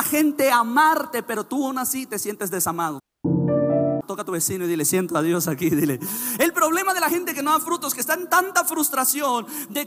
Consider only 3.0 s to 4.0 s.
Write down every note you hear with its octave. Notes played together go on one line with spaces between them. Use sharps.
C#3 F3 A#3 D4
D5
E5